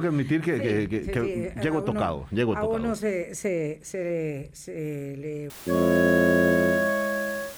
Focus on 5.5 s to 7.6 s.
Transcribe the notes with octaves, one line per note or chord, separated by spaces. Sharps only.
F2 G#3 E4 C#5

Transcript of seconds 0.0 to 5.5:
que admitir que, llego tocado, llego a uno se, se, se, le